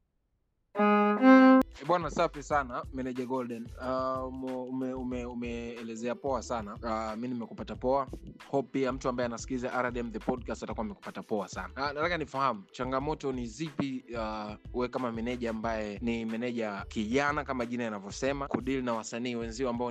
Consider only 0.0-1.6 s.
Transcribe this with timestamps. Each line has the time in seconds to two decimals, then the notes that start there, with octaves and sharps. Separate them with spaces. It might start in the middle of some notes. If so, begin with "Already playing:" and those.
0.77 G#3
1.20 C4